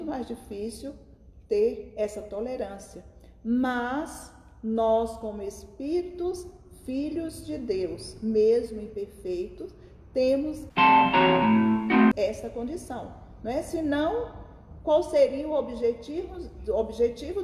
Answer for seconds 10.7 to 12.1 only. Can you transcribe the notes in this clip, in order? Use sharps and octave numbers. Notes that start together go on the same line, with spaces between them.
F2 C3 G3 A5 C6
E2 C3 F#4 C#5 A#5
A2
A3 C4 D#4 F#4